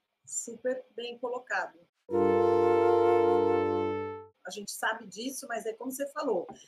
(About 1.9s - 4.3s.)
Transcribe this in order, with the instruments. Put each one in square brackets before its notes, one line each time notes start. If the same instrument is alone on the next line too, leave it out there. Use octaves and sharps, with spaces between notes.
[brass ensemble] G2 A4 [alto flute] F4 [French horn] A#4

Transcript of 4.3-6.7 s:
A gente sabe disso, mas é como você falou,